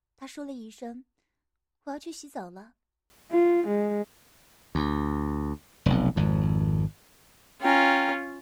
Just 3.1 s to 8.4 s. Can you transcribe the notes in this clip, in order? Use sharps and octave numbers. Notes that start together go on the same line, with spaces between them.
F4
G#3
D2
F1 B1
G#1 F2
C#4 F4 G5 G#5 A#5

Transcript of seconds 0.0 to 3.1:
她说了一声：“我要去洗澡了。”